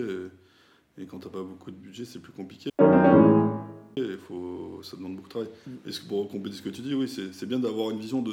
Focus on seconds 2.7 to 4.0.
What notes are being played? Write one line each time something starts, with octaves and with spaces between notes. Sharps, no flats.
F#2 D#3 F#3 C#4
C4
C#4
A2 E3 G#3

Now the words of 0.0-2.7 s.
Et, et quand t'as pas beaucoup de budget, c'est plus compliqué.